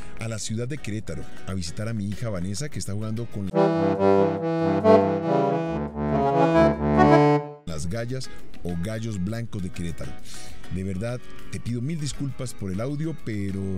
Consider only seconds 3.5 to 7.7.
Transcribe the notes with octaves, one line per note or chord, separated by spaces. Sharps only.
E3 G3
G2
G2 G3
E3
E3
G2
G2 A3
E3
C#3 G3
E3
D2
D2
C#3 A3
C#4
E3
C#4
D2 E4
D2
D3 F#4
E4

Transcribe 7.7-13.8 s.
las gallas o gallos blancos de Querétaro. De verdad, te pido mil disculpas por el audio, pero